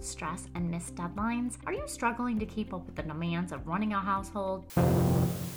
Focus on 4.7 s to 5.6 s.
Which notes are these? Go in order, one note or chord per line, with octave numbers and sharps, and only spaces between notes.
G1 C2 F2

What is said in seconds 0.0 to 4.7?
stress, and missed deadlines? Are you struggling to keep up with the demands of running a household,